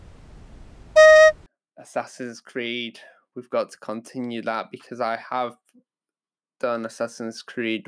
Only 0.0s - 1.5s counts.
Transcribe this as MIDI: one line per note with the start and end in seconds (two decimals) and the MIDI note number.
0.96 1.28 75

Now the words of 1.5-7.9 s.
Assassin's Creed, we've got to continue that because I have done Assassin's Creed